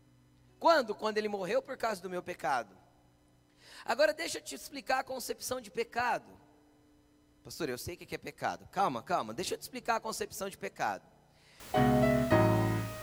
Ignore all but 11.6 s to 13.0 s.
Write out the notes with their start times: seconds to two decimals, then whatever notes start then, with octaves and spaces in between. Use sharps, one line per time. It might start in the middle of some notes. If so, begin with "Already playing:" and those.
11.74 C#2 B2 G#3 F#5
12.02 E5
12.31 A1 A2 F#3 D#5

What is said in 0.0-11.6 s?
Quando? Quando ele morreu por causa do meu pecado. Agora deixa eu te explicar a concepção de pecado. Pastor, eu sei o que é pecado. Calma, calma, deixa eu te explicar a concepção de pecado.